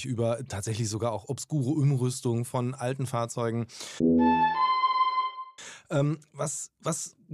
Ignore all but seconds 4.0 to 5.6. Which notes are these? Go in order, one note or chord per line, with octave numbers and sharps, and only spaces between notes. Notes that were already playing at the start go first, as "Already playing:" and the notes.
Already playing: E2
A5
C6